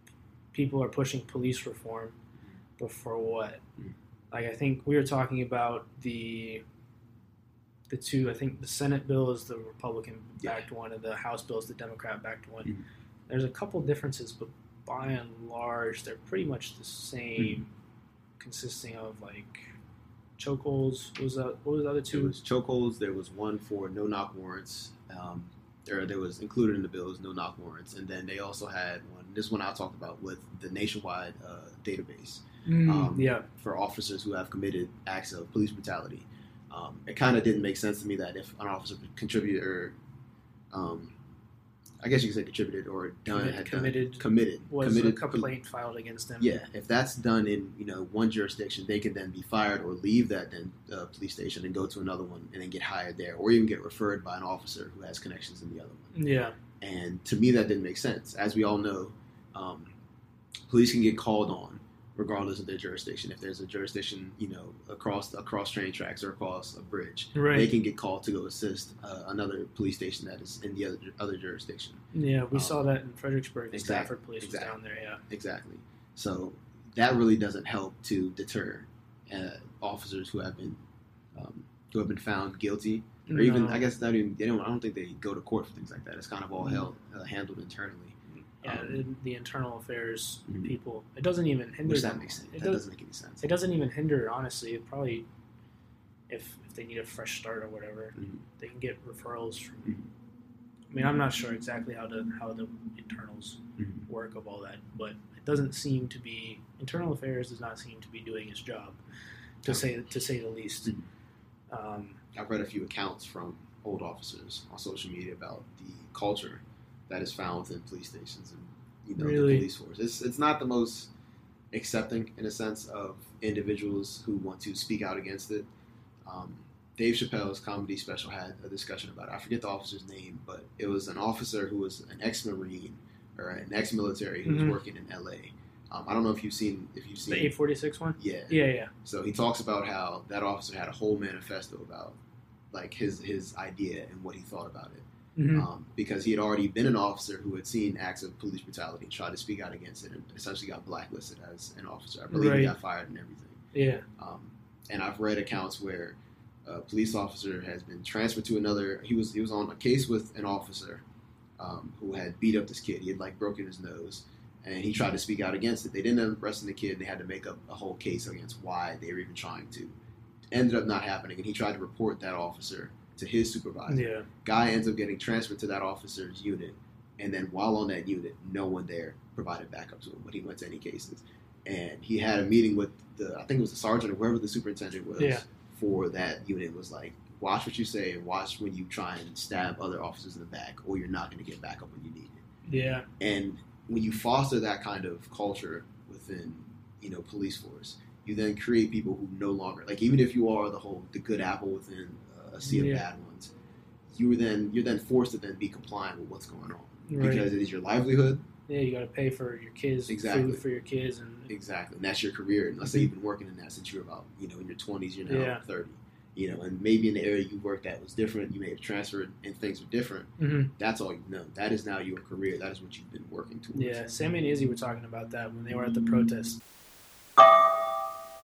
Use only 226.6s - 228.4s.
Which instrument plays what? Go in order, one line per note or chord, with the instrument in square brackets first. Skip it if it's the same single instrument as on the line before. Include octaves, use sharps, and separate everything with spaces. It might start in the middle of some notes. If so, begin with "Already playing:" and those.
[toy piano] E5 G5 D6 D#6